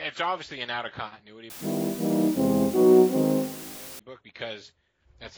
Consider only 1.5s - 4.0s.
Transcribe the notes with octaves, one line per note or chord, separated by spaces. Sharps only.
D#3 G3 B3 E4
E3 G3 A#3 D#4
E2 C3 E3 G#3 C4
F#3 B3 D#4 F#4
D#3 G#3 C4